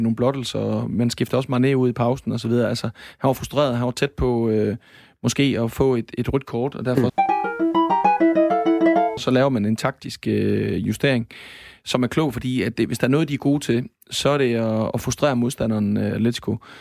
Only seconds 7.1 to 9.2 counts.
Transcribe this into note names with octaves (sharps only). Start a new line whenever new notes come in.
G5
G4 G#5
A#4
E4
E4 B5
G4 A#5
B4 G#5
E4 E5
E4 D#5
A4 F5
E4 F#5
E4
E5
A4 F5